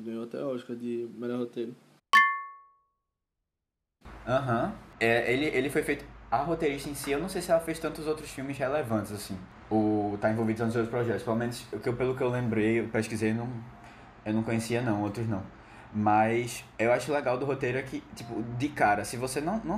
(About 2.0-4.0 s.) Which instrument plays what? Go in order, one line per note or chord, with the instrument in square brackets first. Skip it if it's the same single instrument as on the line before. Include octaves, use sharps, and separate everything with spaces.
[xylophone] C#6 A6 C7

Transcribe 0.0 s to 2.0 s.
Ganhou até Oscar de melhor roteiro.